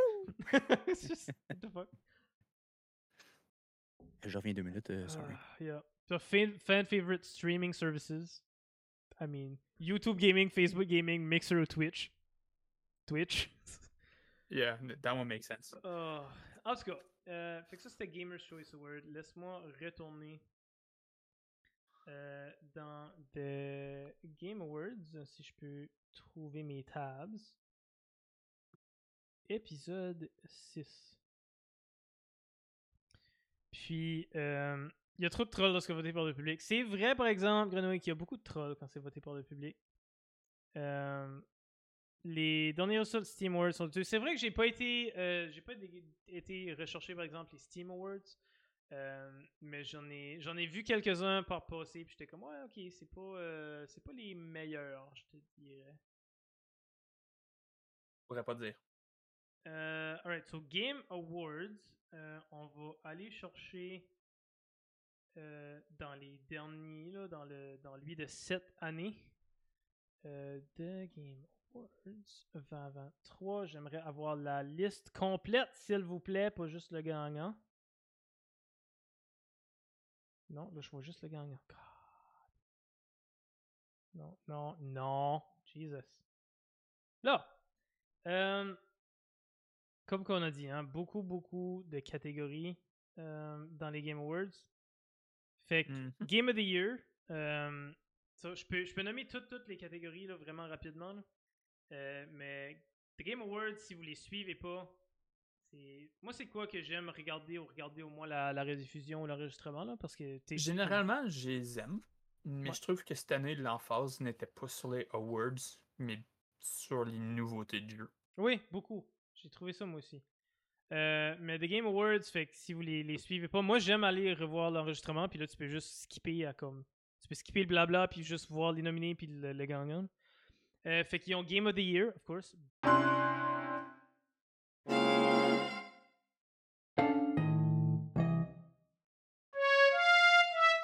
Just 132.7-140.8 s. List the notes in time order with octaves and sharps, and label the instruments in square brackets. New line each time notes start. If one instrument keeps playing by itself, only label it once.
[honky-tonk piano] C3 C#4 D4 E4 C6 F#6
[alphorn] C#3 [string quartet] G#3 C4 F5 [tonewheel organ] A#3 E4 F4
[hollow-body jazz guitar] C#4 D4 A4 F5
A2 D#3 D#5
C2 E3 D#5
[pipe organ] C#5
F5
E5